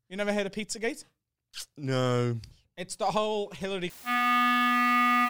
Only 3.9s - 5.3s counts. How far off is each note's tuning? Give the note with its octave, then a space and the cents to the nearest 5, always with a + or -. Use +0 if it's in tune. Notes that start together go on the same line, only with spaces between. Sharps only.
B3 -15